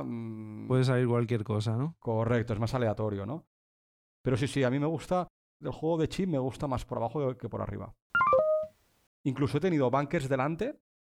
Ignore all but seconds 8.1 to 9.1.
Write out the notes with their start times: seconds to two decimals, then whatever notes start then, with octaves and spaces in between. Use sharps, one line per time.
8.15 F6
8.21 C6
8.27 D6
8.33 C5
8.39 D#5